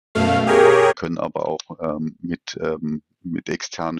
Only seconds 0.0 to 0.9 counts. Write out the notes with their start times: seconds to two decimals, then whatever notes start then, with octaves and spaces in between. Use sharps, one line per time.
0.15 F#2 B2 A3 F5
0.47 G4 G#4 A#4 C#5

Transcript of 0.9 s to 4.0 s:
können aber auch ähm, mit, ähm, mit externen